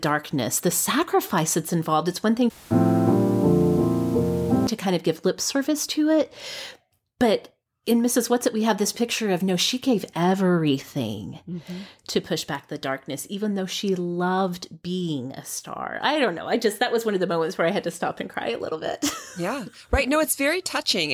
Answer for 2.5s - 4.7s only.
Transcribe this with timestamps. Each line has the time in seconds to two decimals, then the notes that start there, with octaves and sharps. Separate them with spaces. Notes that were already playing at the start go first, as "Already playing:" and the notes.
2.71 A2 F3 C4
3.06 A#2 G3 D4
3.42 F2 D3 F3 A3
3.78 A#2 F3 C4 E4
4.14 F2 C3 F3 A#3
4.49 A2 G3 C4